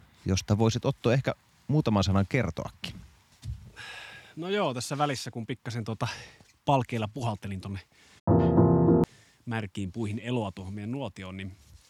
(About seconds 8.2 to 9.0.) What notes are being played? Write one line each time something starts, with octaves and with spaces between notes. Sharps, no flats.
E2 C3 F3 A#3
E2 C3 F3 A#3
C3 F3 A#3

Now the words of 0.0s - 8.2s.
josta voisit Otto ehkä muutaman sanan kertoakin. No joo, tässä välissä kun pikkasen tuota palkeilla puhaltelin tonne